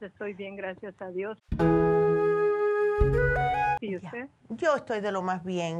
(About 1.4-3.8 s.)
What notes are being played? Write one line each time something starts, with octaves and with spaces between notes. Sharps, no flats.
D#3
E3 G#4
C#3
A#4
B4
F#5
G#5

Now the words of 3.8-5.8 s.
¿Y usted? Yo estoy de lo más bien.